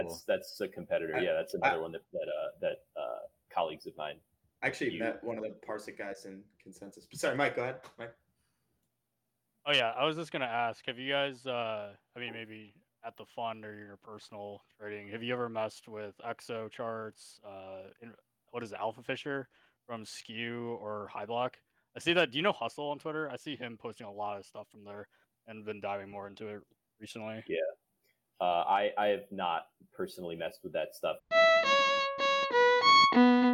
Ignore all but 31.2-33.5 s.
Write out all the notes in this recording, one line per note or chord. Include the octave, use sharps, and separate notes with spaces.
E5
C#5
C#5
B4
C#6
B3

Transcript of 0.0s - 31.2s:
that's that's a competitor. I, yeah, that's another I, one that that uh, that uh, colleagues of mine. I actually met one of the Parsec guys in Consensus. Sorry, Mike. Go ahead, Mike. Oh yeah, I was just gonna ask. Have you guys? Uh, I mean, maybe at the fund or your personal trading, have you ever messed with Exocharts? Uh, in, what is it, Alpha Fisher from Skew or High I see that. Do you know Hustle on Twitter? I see him posting a lot of stuff from there and been diving more into it recently. Yeah, uh, I, I have not personally messed with that stuff.